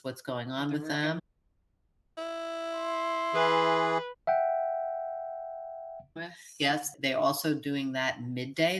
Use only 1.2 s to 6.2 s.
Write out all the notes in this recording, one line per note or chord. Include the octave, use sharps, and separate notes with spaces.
E4
C6
E3 G#4 B4
E5 F#5 G5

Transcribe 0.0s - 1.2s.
what's going on with them.